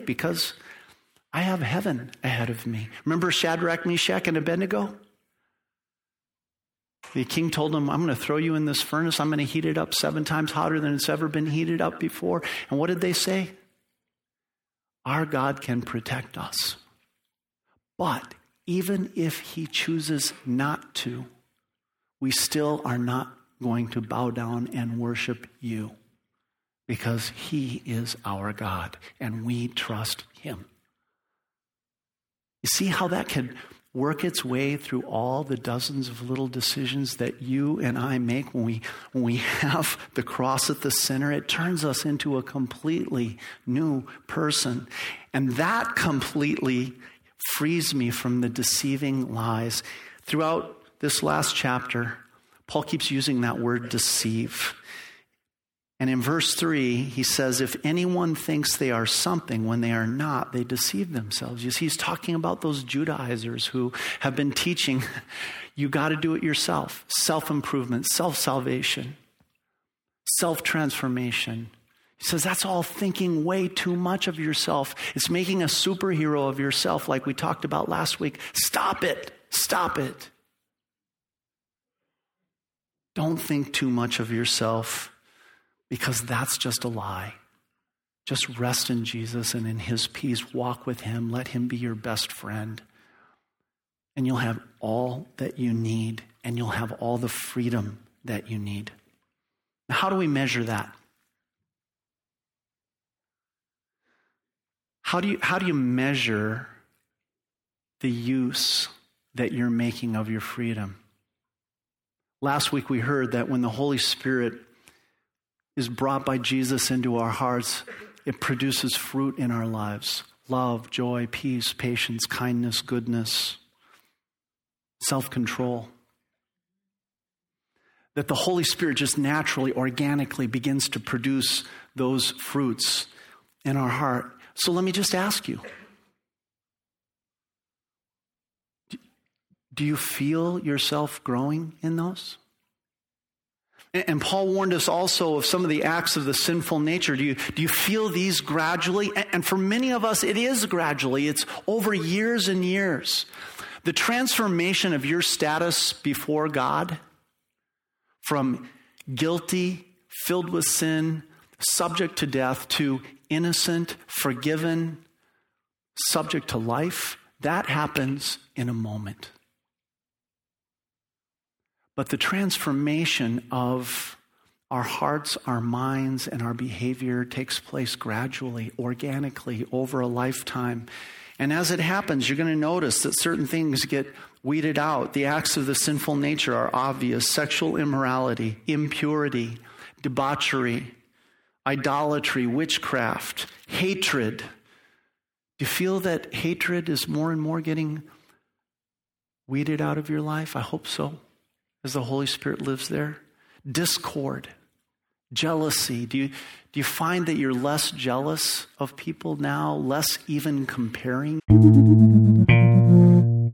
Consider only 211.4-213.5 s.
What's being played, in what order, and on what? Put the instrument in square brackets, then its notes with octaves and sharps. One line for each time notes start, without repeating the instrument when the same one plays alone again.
[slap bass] A2 [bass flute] D#4
[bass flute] D#4
C#4
D#4
A3
G#3
G#3
F#3
[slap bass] A#2 [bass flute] E3
[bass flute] F3
F#3
F3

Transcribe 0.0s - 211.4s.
because I have heaven ahead of me. Remember Shadrach, Meshach, and Abednego? The king told them, I'm going to throw you in this furnace. I'm going to heat it up seven times hotter than it's ever been heated up before. And what did they say? Our God can protect us. But even if he chooses not to, we still are not going to bow down and worship you because he is our God and we trust him. You see how that can work its way through all the dozens of little decisions that you and I make when we, when we have the cross at the center. It turns us into a completely new person. And that completely frees me from the deceiving lies. Throughout this last chapter, Paul keeps using that word deceive. And in verse 3, he says, If anyone thinks they are something when they are not, they deceive themselves. You see, he's talking about those Judaizers who have been teaching you got to do it yourself self improvement, self salvation, self transformation. He says that's all thinking way too much of yourself. It's making a superhero of yourself, like we talked about last week. Stop it. Stop it. Don't think too much of yourself because that's just a lie. Just rest in Jesus and in his peace. Walk with him. Let him be your best friend. And you'll have all that you need, and you'll have all the freedom that you need. Now, how do we measure that? How do you, how do you measure the use that you're making of your freedom? Last week we heard that when the Holy Spirit is brought by Jesus into our hearts, it produces fruit in our lives love, joy, peace, patience, kindness, goodness, self control. That the Holy Spirit just naturally, organically begins to produce those fruits in our heart. So let me just ask you do you feel yourself growing in those? And Paul warned us also of some of the acts of the sinful nature. Do you, do you feel these gradually? And for many of us, it is gradually. It's over years and years. The transformation of your status before God from guilty, filled with sin, subject to death, to innocent, forgiven, subject to life, that happens in a moment. But the transformation of our hearts, our minds, and our behavior takes place gradually, organically, over a lifetime. And as it happens, you're going to notice that certain things get weeded out. The acts of the sinful nature are obvious sexual immorality, impurity, debauchery, idolatry, witchcraft, hatred. Do you feel that hatred is more and more getting weeded out of your life? I hope so as the Holy Spirit lives there? Discord, jealousy. Do you, do you find that you're less jealous of people now, less even comparing